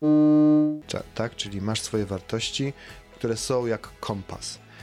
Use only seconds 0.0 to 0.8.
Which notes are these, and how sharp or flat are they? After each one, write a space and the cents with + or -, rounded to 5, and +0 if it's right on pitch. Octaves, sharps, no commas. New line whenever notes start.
D#3 -45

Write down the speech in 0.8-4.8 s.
Tak, czyli masz swoje wartości, które są jak kompas.